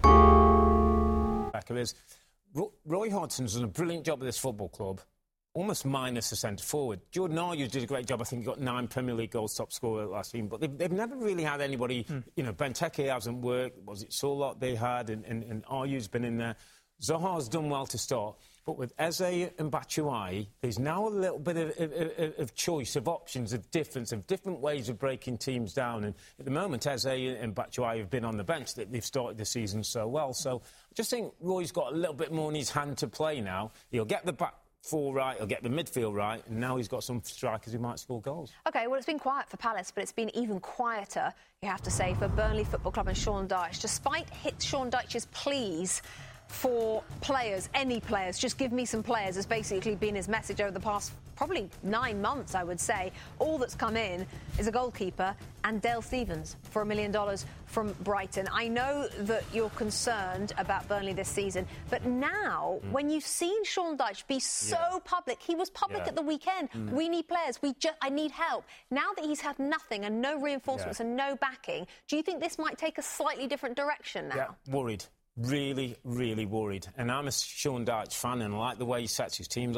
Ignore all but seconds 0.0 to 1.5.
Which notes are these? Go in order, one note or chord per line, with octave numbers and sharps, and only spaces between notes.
D2 A3 F4 G4 G#4 C#6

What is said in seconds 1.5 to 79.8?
Rebecca, is Ro- Roy Hodgson's done a brilliant job with this football club, almost minus the centre forward. Jordan Ayew did a great job. I think he got nine Premier League goals, top scorer last season. But they've, they've never really had anybody, hmm. you know, Benteke hasn't worked. Was it Sorloth they had? And, and, and Ayew's been in there. Zaha's done well to start, but with Eze and Batshuayi, there's now a little bit of, of, of, choice, of options, of difference, of different ways of breaking teams down. And at the moment, Eze and Batshuayi have been on the bench. That they've started the season so well. So I just think Roy's got a little bit more in his hand to play now. He'll get the back four right, he'll get the midfield right, and now he's got some strikers who might score goals. Okay, well, it's been quiet for Palace, but it's been even quieter, you have to say, for Burnley Football Club and Sean Dyche. Despite hit Sean Dyche's pleas for players, any players, just give me some players, has basically been his message over the past probably nine months, I would say. All that's come in is a goalkeeper and Dale Stephens for a million dollars from Brighton. I know that you're concerned about Burnley this season, but now, mm. when you've seen Sean Dyche be so Yeah. public, he was public Yeah. at the weekend. Mm. We need players. We just, I need help. Now that he's had nothing and no reinforcements Yeah. and no backing, do you think this might take a slightly different direction now? Yeah, worried. Really, really worried. And I'm a Sean Dyche fan, and I like the way he sets his teams